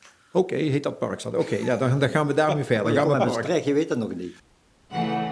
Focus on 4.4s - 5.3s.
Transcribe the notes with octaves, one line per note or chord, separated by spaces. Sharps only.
C#3 E3 A3 F#5